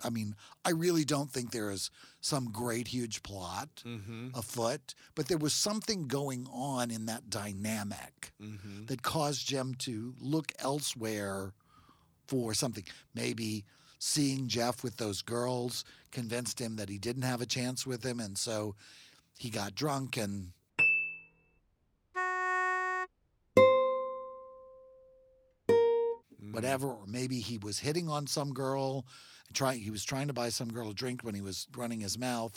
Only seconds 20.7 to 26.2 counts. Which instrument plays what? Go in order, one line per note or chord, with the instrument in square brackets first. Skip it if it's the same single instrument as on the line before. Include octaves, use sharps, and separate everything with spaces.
[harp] E7
[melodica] F#4
[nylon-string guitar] C5
A#4